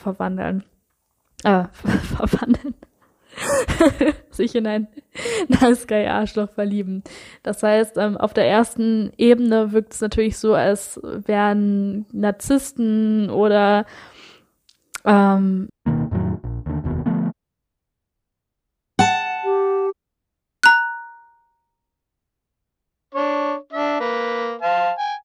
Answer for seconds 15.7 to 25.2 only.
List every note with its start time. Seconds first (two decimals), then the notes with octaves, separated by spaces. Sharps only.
15.86 D1 B2 D#3 A#3
16.11 F2 A2 D#3 F#3
16.44 A#1
16.66 D#2 D3
16.84 F1 D#2 B2
17.06 D3 F3 A3 B3
18.99 F#5 A5
19.44 G4
20.63 A#5 F#6
23.15 D4 C#5
23.73 D4 E5
24.00 A#3 B4
24.62 C5 F5 A5
24.98 G5 G#5